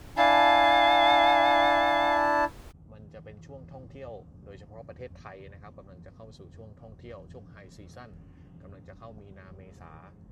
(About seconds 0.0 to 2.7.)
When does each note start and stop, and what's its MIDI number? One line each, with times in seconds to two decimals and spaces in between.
0.17 2.45 62
0.17 2.45 64
0.17 2.16 77
0.17 2.26 80
0.17 2.45 81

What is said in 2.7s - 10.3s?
มันจะเป็นช่วงท่องเที่ยวโดยเฉพาะประเทศไทยนะครับกำลังจะเข้าสู่ช่วงท่องเที่ยวช่วงไฮซีซั่นกำลังจะเข้ามีนาเมษา